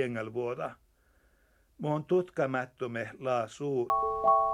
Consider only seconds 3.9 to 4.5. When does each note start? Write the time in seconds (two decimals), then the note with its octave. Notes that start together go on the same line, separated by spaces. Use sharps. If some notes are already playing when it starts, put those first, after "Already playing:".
Already playing: A4 E5 G5 C#6
4.03 A4
4.24 E5 G5 C#6